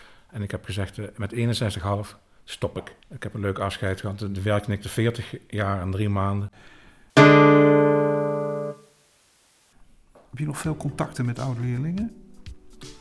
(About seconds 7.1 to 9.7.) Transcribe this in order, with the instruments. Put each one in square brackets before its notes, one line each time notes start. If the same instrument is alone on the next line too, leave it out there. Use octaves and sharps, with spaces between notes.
[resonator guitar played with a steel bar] D3 G#3 D4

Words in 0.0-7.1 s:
en ik heb gezegd, met 61,5 stop ik. Ik heb een leuk afscheid gehad. De werkte 40 jaar en drie maanden.